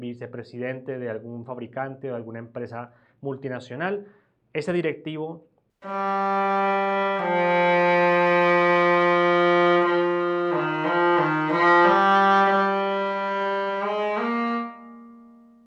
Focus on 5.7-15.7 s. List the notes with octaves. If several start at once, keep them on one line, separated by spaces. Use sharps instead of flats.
G3
F3
F3
D#3
F3
D#3
F3
G3
G3
G#3
A#3